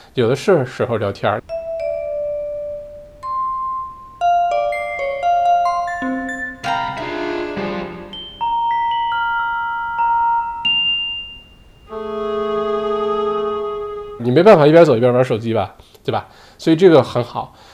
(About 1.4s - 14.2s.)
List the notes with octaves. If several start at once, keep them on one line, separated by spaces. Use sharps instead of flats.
E5
D5
C6
F5
D5
C7
C#5
F5
F5
C6
A6
C4
A6
C2 F5 G5 A#5 B5
D4 D#4 F4 G#4 E5
F2 F3 G3
G7
A#5
B6
F#7
F6
E6
A#5
F7
A3 G#4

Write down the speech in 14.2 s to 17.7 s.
你没办法一边走一边玩手机吧，对吧？所以这个很好，